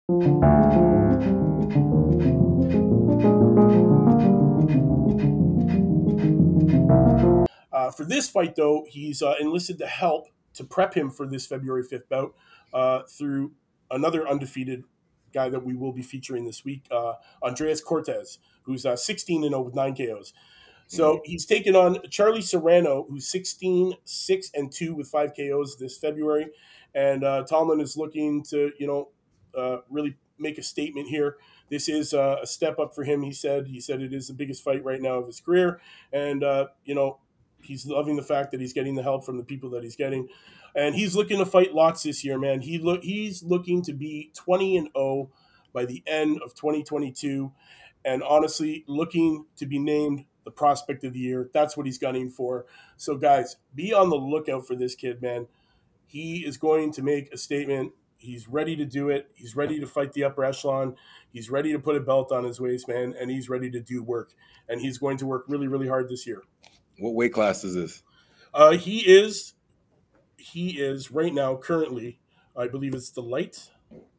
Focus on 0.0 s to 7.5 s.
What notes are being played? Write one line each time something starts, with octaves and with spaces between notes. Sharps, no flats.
F3
D3
D2
G#3
F3
G#2
C4
G3
D#3
G#3
D3
D#2
F3
C3
F2
C4
G#3
A#2
D4
G#3
A#2
G#3
F3
D3
A#3
G3
D3
D#3
C3
D2
G#3
D3
F2
A#3
G3
D#3
G#3
D#3
F2
D#3
C3
C2
A#3
F3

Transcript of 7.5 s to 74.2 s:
Uh, for this fight, though, he's uh, enlisted to help to prep him for this February fifth bout uh, through another undefeated guy that we will be featuring this week, uh, Andres Cortes, who's uh, 16 and 0 with nine KOs. So he's taken on Charlie Serrano, who's 16, 6 and 2 with five KOs this February. And uh, Tomlin is looking to, you know, uh, really make a statement here. This is uh, a step up for him, he said. He said it is the biggest fight right now of his career. And, uh, you know, he's loving the fact that he's getting the help from the people that he's getting. And he's looking to fight lots this year, man. He look he's looking to be 20 and 0 by the end of 2022 and honestly looking to be named the prospect of the year. That's what he's gunning for. So, guys, be on the lookout for this kid, man. He is going to make a statement. He's ready to do it. He's ready to fight the upper echelon. He's ready to put a belt on his waist, man, and he's ready to do work. And he's going to work really, really hard this year. What weight class is this? Uh, he is, he is right now currently, I believe it's the light.